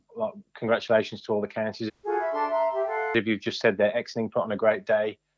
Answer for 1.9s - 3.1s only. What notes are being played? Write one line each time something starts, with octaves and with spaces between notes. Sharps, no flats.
F4 F#4 G#4 A4
E5 B5
D4 A4 C6
E5 A#5 C6
G4 E5
A4 F5 F#5 C6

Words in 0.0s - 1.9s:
like, congratulations to all the counties.